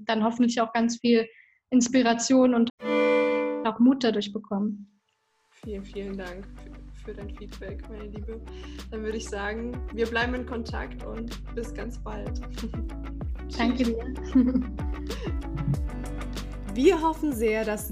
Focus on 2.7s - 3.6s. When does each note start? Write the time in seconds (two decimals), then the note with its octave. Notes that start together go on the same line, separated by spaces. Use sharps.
2.82 A3 D4 B4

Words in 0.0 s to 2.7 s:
dann hoffentlich auch ganz viel Inspiration und